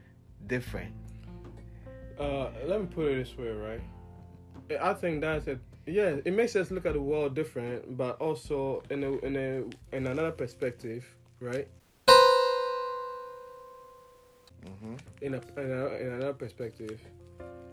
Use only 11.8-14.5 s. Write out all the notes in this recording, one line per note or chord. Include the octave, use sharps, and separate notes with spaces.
B4 C5 A#5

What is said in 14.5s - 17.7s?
mm-hmm. In a in, a, in another perspective,